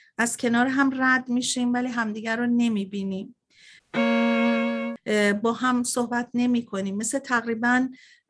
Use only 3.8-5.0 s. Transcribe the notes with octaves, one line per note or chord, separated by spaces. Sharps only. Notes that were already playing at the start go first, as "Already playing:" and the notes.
A#3 C#5